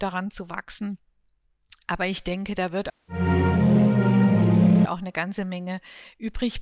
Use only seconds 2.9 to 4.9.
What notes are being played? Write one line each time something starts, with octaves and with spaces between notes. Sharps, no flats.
F2 C#3 F#3 A#4
C3 F3 G#3
B2 G3 A#4
A2 F3 G#3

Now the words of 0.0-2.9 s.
daran zu wachsen. Aber ich denke, da wird